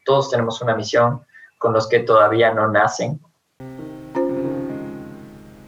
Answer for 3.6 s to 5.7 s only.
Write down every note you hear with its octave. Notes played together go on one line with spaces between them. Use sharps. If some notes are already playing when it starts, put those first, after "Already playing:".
Already playing: C3
D#3
C#4 F4 C5
C3
C#3
D#3
F3
G#3